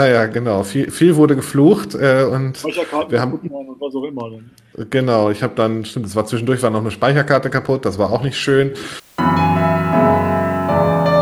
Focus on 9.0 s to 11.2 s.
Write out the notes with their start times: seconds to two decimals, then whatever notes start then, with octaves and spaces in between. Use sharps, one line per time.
9.18 F#2 E3 B3 B5
9.37 G#5
9.56 E5
9.93 F#2 C#3 G#3 B3 E5
10.68 E2 C#3 E3 G#3 D5
11.06 D5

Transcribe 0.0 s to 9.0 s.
ja, genau. Viel, viel wurde geflucht äh, und Speicherkarten wir haben- und was auch immer. Dann. Genau, ich habe dann, stimmt, es war zwischendurch war noch eine Speicherkarte kaputt, das war auch nicht schön.